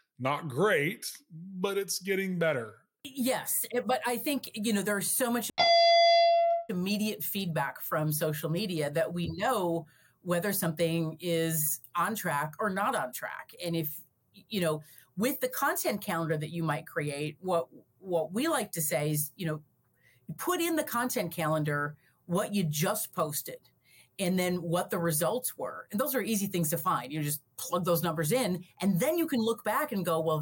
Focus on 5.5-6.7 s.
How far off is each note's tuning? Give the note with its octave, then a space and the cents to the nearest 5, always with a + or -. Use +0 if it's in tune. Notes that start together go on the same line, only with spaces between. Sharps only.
F5 -45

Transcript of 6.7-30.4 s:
immediate feedback from social media that we know whether something is on track or not on track. And if you know, with the content calendar that you might create, what what we like to say is, you know, put in the content calendar what you just posted and then what the results were. And those are easy things to find. You just plug those numbers in and then you can look back and go, well,